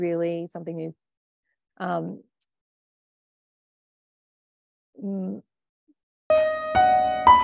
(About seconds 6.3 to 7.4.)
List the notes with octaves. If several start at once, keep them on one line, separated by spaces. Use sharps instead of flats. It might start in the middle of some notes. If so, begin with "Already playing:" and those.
Already playing: D#5
F#5
B5